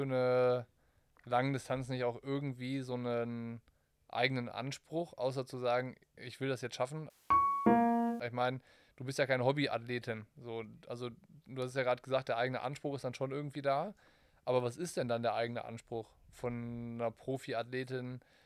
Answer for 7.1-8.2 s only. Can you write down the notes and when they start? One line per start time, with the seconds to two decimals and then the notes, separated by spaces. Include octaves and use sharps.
7.30 C#6
7.66 A#3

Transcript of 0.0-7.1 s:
eine lange Distanz nicht auch irgendwie so einen eigenen Anspruch, außer zu sagen, ich will das jetzt schaffen?